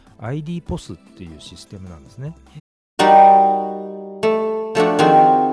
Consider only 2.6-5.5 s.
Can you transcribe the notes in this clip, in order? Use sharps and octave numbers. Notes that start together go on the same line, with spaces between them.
G3 D#4 F#4 A#4
A3
F3 A3 D4 F#4
D#3 F3 C4 F#4 G#4